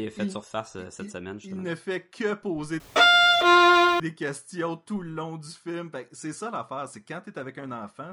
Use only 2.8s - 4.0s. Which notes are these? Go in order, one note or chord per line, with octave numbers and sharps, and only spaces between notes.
F5
F4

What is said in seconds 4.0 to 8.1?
des questions tout le long du film. C'est ça l'affaire, c'est quand t'es avec un enfant,